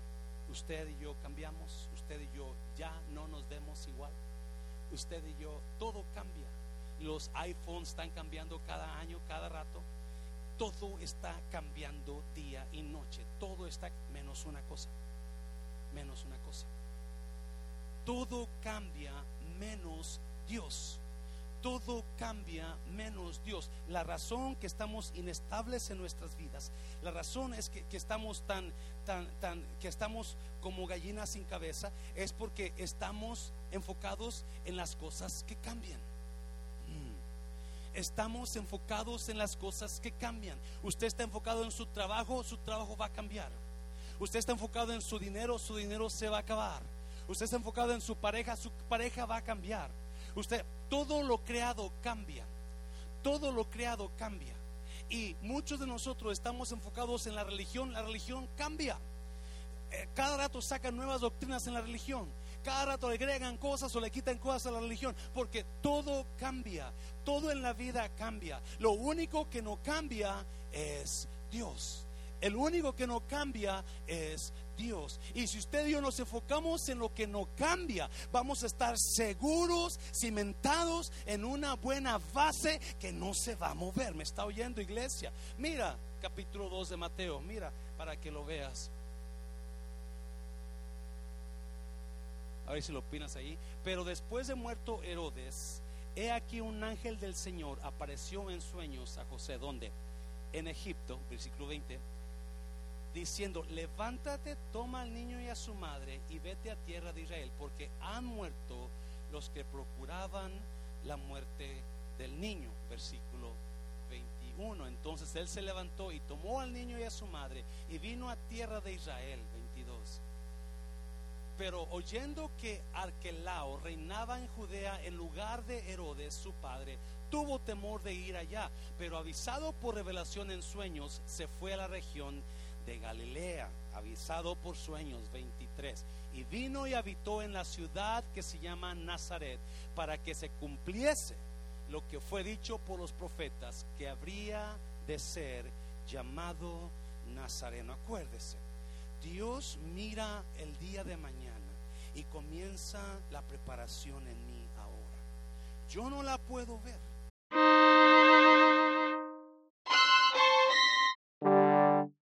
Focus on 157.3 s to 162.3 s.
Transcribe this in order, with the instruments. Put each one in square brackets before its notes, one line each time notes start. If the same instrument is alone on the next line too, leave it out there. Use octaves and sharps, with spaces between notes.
[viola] D#4 C5
[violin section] C6 E6 F#6
C5 A5 C#6
C6 A#6 B6
[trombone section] D3 G3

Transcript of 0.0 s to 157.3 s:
Usted y yo cambiamos, usted y yo ya no nos vemos igual. Usted y yo, todo cambia. Los iPhones están cambiando cada año, cada rato. Todo está cambiando día y noche. Todo está menos una cosa. Menos una cosa. Todo cambia menos Dios todo cambia menos Dios. La razón que estamos inestables en nuestras vidas, la razón es que, estamos tan, tan, tan, que estamos como gallinas sin cabeza, es porque estamos enfocados en las cosas que cambian. Mm. Estamos enfocados en las cosas que cambian. Usted está enfocado en su trabajo, su trabajo va a cambiar. Usted está enfocado en su dinero, su dinero se va a acabar. Usted está enfocado en su pareja, su pareja va a cambiar. Usted, todo lo creado cambia. Todo lo creado cambia. Y muchos de nosotros estamos enfocados en la religión. La religión cambia. Eh, cada rato sacan nuevas doctrinas en la religión. Cada rato le agregan cosas o le quitan cosas a la religión. Porque todo cambia. Todo en la vida cambia. Lo único que no cambia es Dios. El único que no cambia es Dios. Y si usted y yo nos enfocamos en lo que no cambia, vamos a estar seguros, cimentados en una buena base que no se va a mover. ¿Me está oyendo, iglesia? Mira, capítulo 2 de Mateo, mira para que lo veas. A ver si lo opinas ahí. Pero después de muerto Herodes, he aquí un ángel del Señor apareció en sueños a José. ¿Dónde? En Egipto, versículo 20 diciendo, levántate, toma al niño y a su madre y vete a tierra de Israel, porque han muerto los que procuraban la muerte del niño. Versículo 21. Entonces él se levantó y tomó al niño y a su madre y vino a tierra de Israel. 22. Pero oyendo que Arquelao reinaba en Judea en lugar de Herodes, su padre, tuvo temor de ir allá, pero avisado por revelación en sueños, se fue a la región de Galilea, avisado por sueños 23, y vino y habitó en la ciudad que se llama Nazaret, para que se cumpliese lo que fue dicho por los profetas, que habría de ser llamado Nazareno. Acuérdese, Dios mira el día de mañana y comienza la preparación en mí ahora. Yo no la puedo ver,